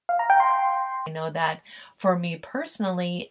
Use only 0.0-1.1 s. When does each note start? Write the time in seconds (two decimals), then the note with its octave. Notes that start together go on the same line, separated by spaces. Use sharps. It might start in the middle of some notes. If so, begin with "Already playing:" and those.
0.09 F5
0.19 A#5
0.30 G5
0.40 C6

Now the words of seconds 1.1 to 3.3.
know that for me personally,